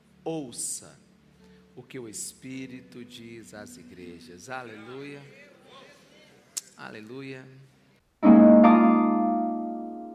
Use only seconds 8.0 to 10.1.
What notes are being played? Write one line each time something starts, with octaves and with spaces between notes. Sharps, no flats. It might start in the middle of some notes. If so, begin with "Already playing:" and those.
G#3 A#3 C#4 D#4 E4
F4 F5 A5 A#5 D6 D#6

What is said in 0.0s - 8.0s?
ouça o que o Espírito diz às igrejas. Aleluia. Aleluia.